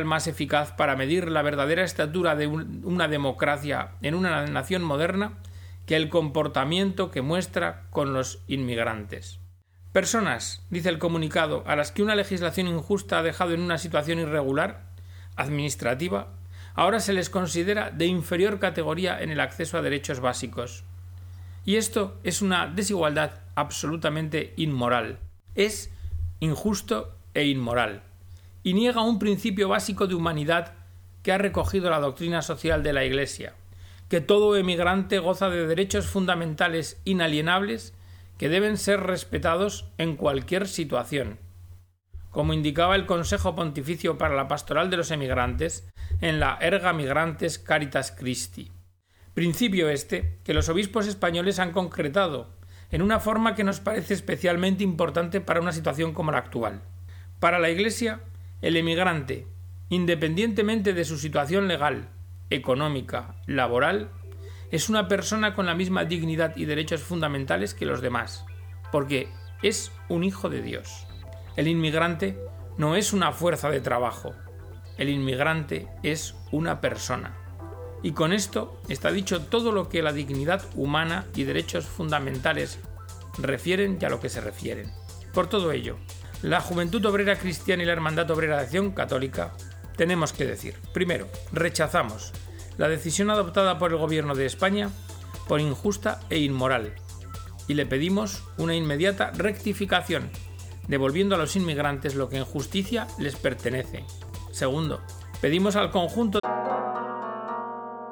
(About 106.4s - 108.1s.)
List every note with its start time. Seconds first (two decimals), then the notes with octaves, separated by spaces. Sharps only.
106.43 B2 G#3 A#3
106.65 A3 B3 C4
106.95 A#3
107.22 A3
107.48 A#3